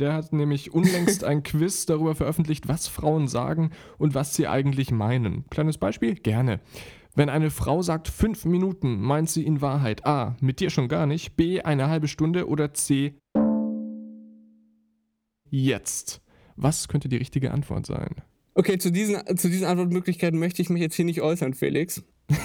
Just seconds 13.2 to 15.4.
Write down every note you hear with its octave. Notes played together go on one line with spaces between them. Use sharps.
A3 D4 C5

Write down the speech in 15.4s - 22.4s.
jetzt. Was könnte die richtige Antwort sein? Okay, zu diesen, zu diesen Antwortmöglichkeiten möchte ich mich jetzt hier nicht äußern, Felix.